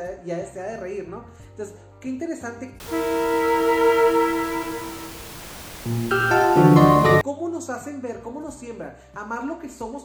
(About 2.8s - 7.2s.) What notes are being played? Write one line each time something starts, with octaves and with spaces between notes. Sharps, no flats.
E4 A#4
A#2
G4 E6 F6 G6
F4 D#5 F#5 A5
D3 E3 F3 D4 F#4
D2 D5 D#5 F#5 C6 C#6
G1 F#4 A4 D#5 D6 A#6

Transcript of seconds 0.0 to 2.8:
ya se ha de reír, ¿no? Entonces, qué interesante